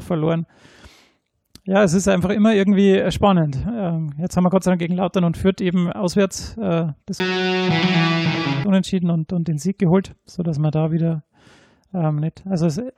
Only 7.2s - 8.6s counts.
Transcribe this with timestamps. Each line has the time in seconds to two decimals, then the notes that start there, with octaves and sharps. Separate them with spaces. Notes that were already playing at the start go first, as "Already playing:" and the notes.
Already playing: F#3
7.71 E3
7.82 F#3
7.94 E3
8.26 D#3
8.35 E3
8.45 C#3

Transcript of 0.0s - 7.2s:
verloren. Ja, es ist einfach immer irgendwie spannend. Ähm, jetzt haben wir Gott sei Dank gegen Lautern und Fürth eben auswärts äh, das